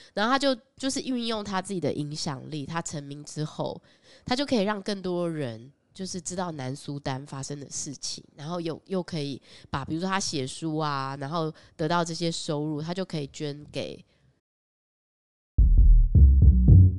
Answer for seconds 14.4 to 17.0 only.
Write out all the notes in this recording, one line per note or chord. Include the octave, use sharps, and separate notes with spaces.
E1
D#1
C2
B1
F#2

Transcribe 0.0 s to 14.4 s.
然后他就就是运用他自己的影响力，他成名之后，他就可以让更多人就是知道南苏丹发生的事情，然后又又可以把比如说他写书啊，然后得到这些收入，他就可以捐给